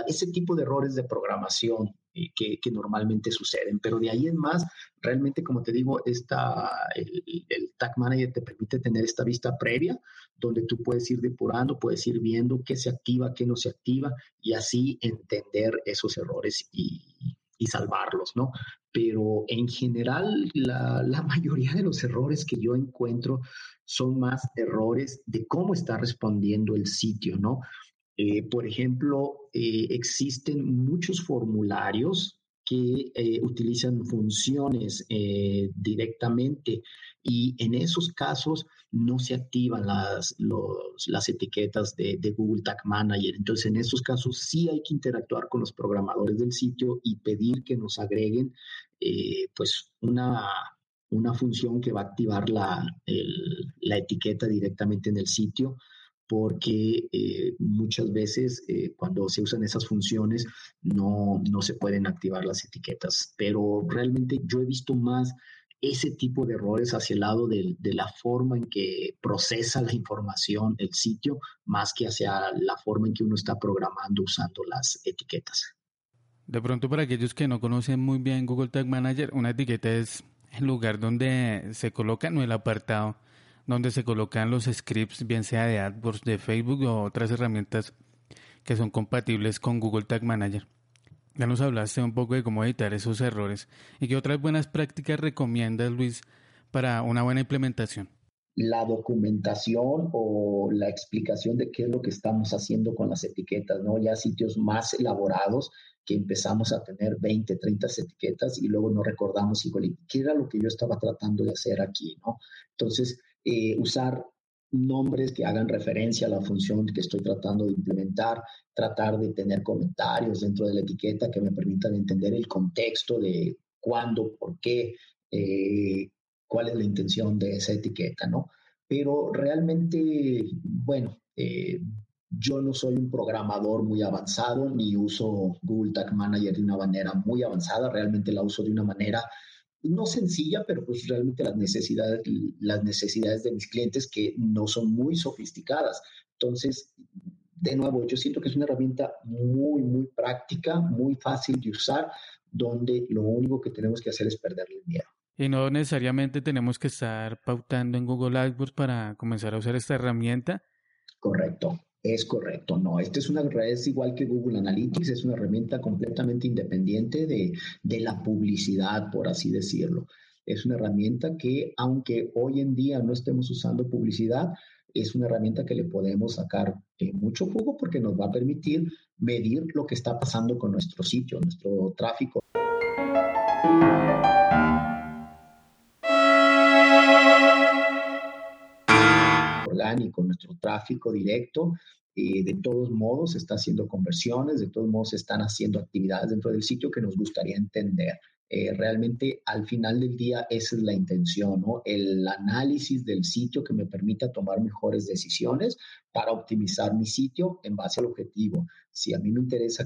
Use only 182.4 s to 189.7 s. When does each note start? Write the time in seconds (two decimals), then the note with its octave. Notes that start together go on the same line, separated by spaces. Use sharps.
182.55 A#4
182.81 C7
182.98 C#4
183.15 E5
183.35 A5
183.48 G#5
183.64 E3
183.81 G#1
184.08 D5
184.24 G5
184.51 D#2
186.05 C#4 E5
188.88 D#2 A2 F6 D7